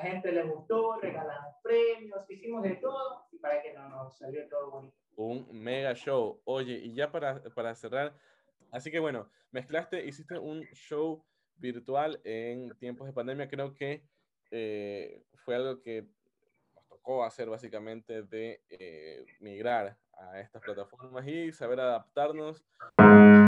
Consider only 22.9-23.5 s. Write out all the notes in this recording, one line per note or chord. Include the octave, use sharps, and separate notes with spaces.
G#2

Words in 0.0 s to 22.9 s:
gente le gustó, regalamos premios, hicimos de todo y para que no nos salió todo bonito. Un mega show. Oye, y ya para, para cerrar, así que bueno, mezclaste, hiciste un show virtual en tiempos de pandemia, creo que eh, fue algo que tocó hacer básicamente de eh, migrar a estas plataformas y saber adaptarnos.